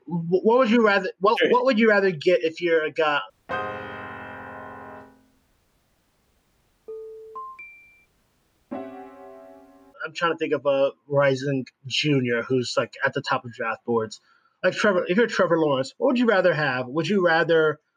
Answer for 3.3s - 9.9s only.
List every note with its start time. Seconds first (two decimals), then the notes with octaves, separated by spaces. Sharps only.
3.49 F1 G#2 C5 F#5 D#6 G6
6.88 A4
7.35 C6
7.59 D7
8.71 C4 C#4 G4 E5 F#5